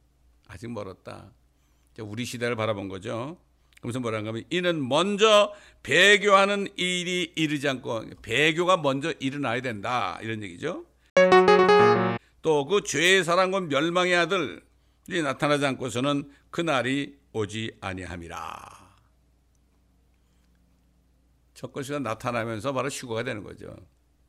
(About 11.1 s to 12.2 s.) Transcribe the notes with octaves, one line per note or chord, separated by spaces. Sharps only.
F#3 C#5
F#3 F#4
F#3 G#4
F#4
F#3
G#4
A#2
F#3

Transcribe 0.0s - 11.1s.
아직 멀었다. 우리 시대를 바라본 거죠. 그러면서 뭐라는 가면 이는 먼저 배교하는 일이 이르지 않고 배교가 먼저 일어나야 된다 이런 얘기죠.